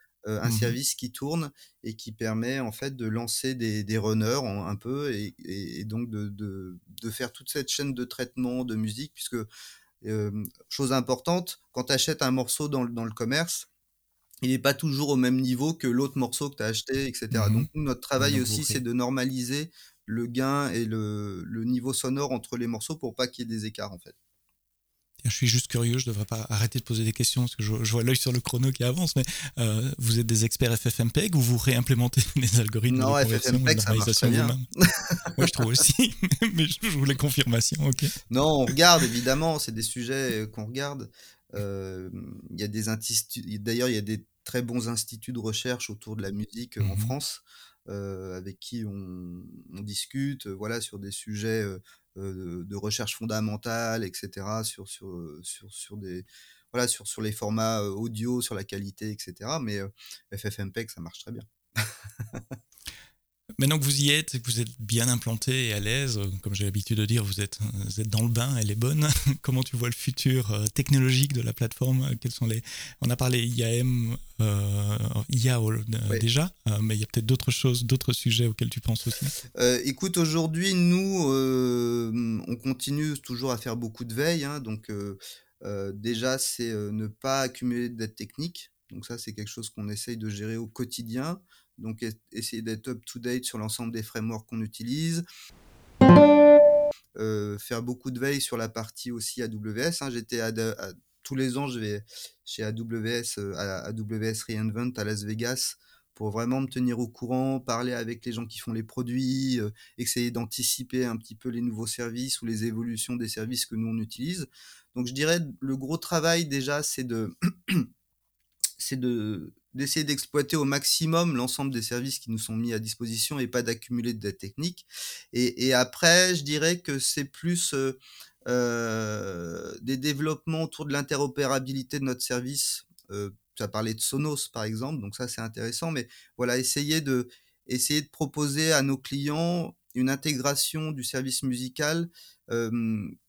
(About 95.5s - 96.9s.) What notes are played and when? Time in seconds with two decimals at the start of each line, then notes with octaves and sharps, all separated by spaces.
96.01 C4
96.08 F3
96.16 D4